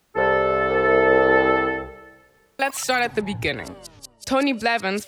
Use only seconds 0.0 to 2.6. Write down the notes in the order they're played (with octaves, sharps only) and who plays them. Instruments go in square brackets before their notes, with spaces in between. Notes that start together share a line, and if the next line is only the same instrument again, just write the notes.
[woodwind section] C2 A4